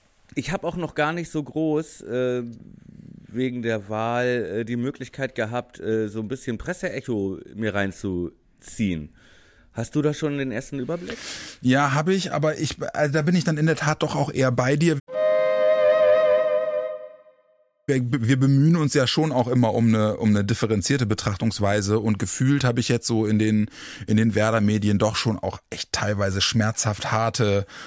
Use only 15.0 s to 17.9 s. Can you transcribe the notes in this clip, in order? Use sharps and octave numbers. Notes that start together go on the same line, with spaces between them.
C5 D#5